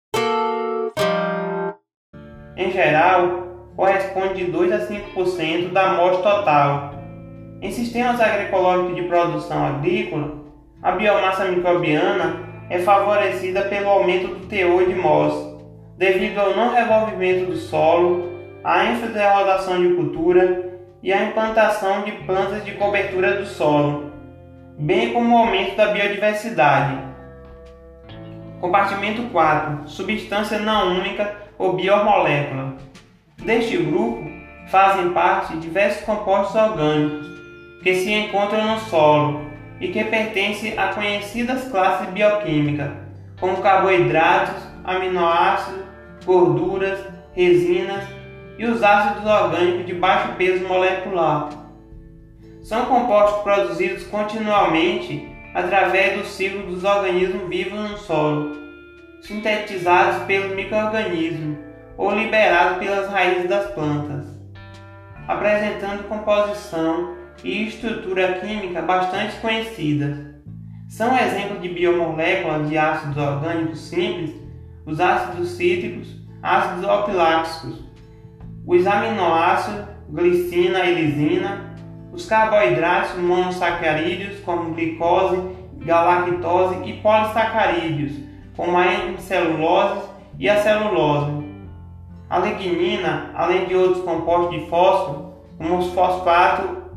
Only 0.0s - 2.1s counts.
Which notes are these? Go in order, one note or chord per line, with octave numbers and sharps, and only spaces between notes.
A#3 F#4 A4
F3 G3 D#4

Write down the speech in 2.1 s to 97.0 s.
Em geral, corresponde de 2 a 5% da morte total. Em sistemas agroecológicos de produção agrícola, a biomassa microbiana é favorecida pelo aumento do teor de MOS, devido ao não revolvimento do solo, à ênfase da rotação de cultura e à implantação de plantas de cobertura do solo. bem como o aumento da biodiversidade. Compartimento 4. Substância não única ou biomolécula. Deste grupo fazem parte diversos compostos orgânicos que se encontram no solo e que pertencem a conhecidas classes bioquímicas, como carboidratos, aminoácidos, gorduras, resinas e os ácidos orgânicos de baixo peso molecular. São compostos produzidos continuamente através do ciclo dos organismos vivos no solo, sintetizados pelos microorganismos ou liberados pelas raízes das plantas, apresentando composição e estrutura química bastante conhecidas. São exemplos de biomoléculas de ácidos orgânicos simples os ácidos cítricos, ácidos opiláticos, os aminoácidos, glicina e lisina, os carboidratos monossacarídeos, como glicose, galactose e polissacarídeos, como a hemicelulose e a celulose. A lignina, além de outros compostos de fósforo, como os fosfato,